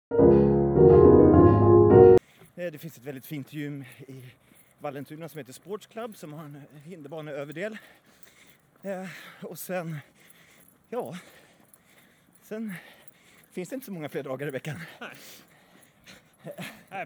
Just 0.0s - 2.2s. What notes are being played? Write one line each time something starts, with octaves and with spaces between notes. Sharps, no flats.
A#4
C#2 C#3 F3 G#4 B4
F1 D#2 C#3 F3 F#4 A#4
F4 G#4
B3 D#4
B3 D#4
G#1 G#2 F3 C#4 F4
F4 G#4
B1 B2 F#4 A#4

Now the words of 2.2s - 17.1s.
Eh, det finns ett väldigt fint gym i Vallentuna som heter Sports Club som har en eh, hinderbaneöverdel. Och sen, ja, sen finns det inte så många fler dagar i veckan. Nej,